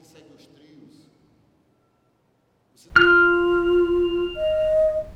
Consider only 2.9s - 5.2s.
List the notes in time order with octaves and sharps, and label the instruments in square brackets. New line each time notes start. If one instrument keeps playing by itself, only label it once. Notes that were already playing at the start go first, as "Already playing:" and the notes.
[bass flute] F4 [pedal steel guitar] F6
[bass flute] D#5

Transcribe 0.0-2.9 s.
que segue os trios, você